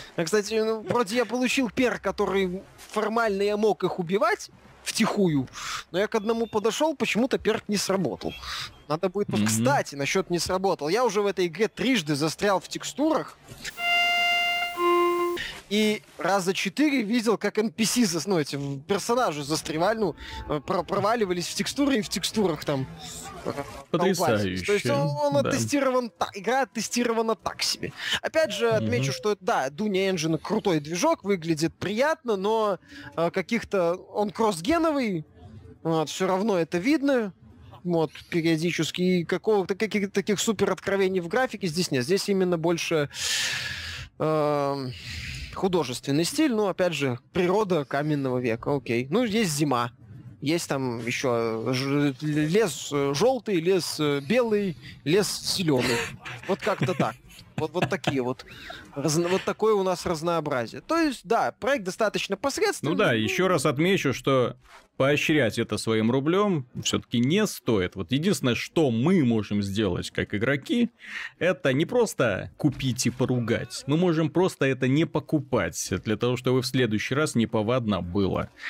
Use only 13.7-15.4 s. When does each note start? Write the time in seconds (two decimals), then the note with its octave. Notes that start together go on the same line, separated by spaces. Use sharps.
13.81 F5
14.76 F4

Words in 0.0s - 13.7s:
А, кстати, ну, вроде я получил пер, который формально я мог их убивать, втихую. Но я к одному подошел, почему-то перк не сработал. Надо будет... Mm-hmm. Кстати, насчет не сработал. Я уже в этой игре трижды застрял в текстурах,